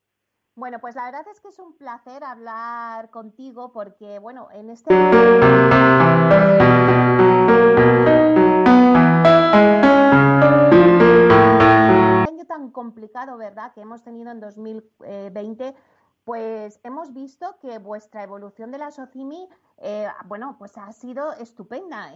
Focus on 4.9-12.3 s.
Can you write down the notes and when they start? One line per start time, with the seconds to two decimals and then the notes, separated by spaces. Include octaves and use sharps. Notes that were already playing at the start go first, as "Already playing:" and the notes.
Already playing: F#3 D4
5.12 A#3
5.42 C3
5.71 C3
6.00 E3
6.31 G3
6.60 B2
6.88 B2
7.19 F#3
7.48 A#3
7.77 B2
8.06 D#4
8.36 F#3
8.66 B3
8.95 E3
9.25 E4
9.53 G#3
9.83 C#4
10.12 C#3
10.42 D4
10.72 F3
11.00 A#3
11.30 A2
11.60 A2
11.89 F#3